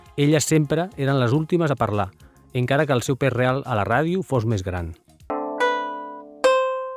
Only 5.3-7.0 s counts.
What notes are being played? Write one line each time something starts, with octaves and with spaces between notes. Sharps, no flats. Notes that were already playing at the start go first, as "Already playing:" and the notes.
Already playing: D3 A3 C4
B4
C5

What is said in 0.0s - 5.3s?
elles sempre eren les últimes a parlar, encara que el seu pes real a la ràdio fos més gran.